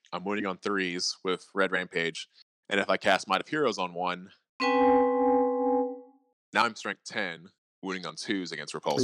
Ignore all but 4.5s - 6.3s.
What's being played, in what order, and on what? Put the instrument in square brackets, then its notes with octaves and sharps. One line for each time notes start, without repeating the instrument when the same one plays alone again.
[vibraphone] C4 C#4 B4 G5 G#5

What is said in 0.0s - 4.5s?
I'm winning on threes with Red Rampage, and if I cast Might of Heroes on one,